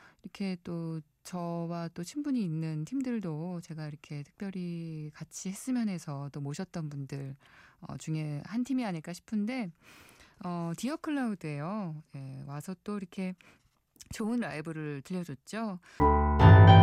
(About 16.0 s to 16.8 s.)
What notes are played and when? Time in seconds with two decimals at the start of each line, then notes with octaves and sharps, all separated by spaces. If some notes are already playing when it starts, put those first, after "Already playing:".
Already playing: D2 D3 G5 B5
16.39 A1 G2 E3 A5
16.67 G5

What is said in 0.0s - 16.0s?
이렇게 또 저와 또 친분이 있는 팀들도 제가 이렇게 특별히 같이 했으면 해서 또 모셨던 분들 어, 중에 한 팀이 아닐까 싶은데, 어, 디어 클라우드예요. 예, 와서 또 이렇게 좋은 라이브를 들려줬죠.